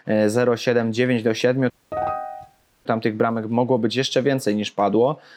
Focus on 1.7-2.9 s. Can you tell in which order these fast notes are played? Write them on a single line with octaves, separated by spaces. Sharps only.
D#5 F#5 G5 D#6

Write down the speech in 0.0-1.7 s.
0-7, y, 9 do 7.